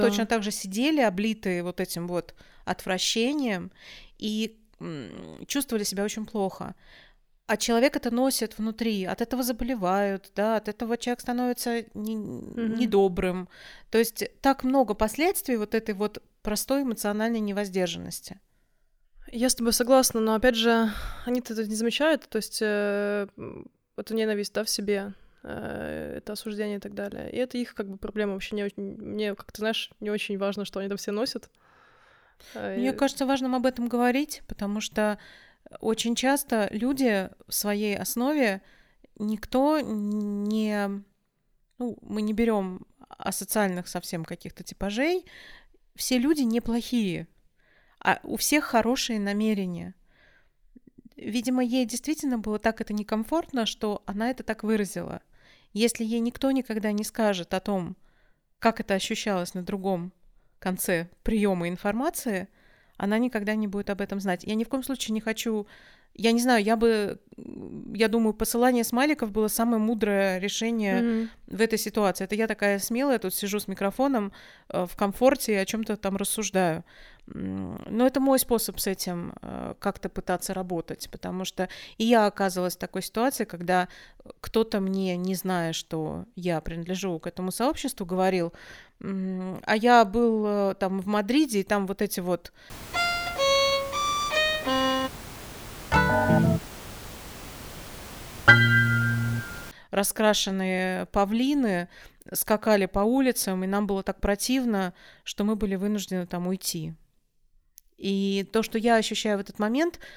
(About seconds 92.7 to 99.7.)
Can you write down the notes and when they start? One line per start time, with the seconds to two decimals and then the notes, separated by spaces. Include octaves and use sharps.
92.95 F5
93.37 C#5
93.93 D6
94.32 D#5
94.64 C4
95.92 D2 D3 F#3 D4 A4 B4
96.09 G1 A#3 C#4 D#5 G5 A5
96.28 B2 E3 A3
96.44 F#2 C#3 F#3 A#3 E5
98.48 A#2 F6 G6 B6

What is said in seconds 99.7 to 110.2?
раскрашенные павлины скакали по улицам, и нам было так противно, что мы были вынуждены там уйти. И то, что я ощущаю в этот момент,